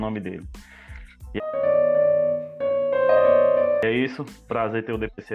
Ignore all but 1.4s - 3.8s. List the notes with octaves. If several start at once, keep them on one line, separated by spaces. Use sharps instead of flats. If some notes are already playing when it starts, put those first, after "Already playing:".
Already playing: D#5
C#5
D5
D5
C#5
C5
D#5
D5
C#5
D5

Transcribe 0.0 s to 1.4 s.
o nome dele. E